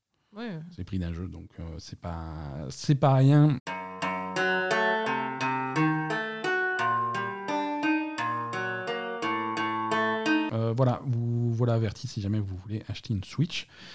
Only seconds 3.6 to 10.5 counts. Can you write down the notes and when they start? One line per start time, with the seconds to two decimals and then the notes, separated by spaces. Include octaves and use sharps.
3.67 F#2
4.02 F#2
4.36 F#3
4.71 A3
5.06 C3
5.41 C3
5.76 D#3
6.10 A3
6.44 F#4
6.79 A#2
7.14 G3
7.48 D4
7.83 D#4
8.18 A#2
8.53 F#3
8.87 A#3
9.22 A2
9.57 A2
9.91 A3
10.26 D#4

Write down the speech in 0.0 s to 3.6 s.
Ouais. C'est le prix d'un jeu, donc euh, c'est pas c'est pas rien.